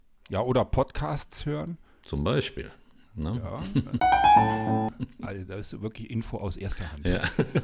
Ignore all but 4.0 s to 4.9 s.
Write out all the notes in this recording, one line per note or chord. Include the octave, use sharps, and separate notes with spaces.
F#5
G5
G#5
A2 A5
A2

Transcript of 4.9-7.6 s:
also das ist wirklich Info aus erster Hand. Ja,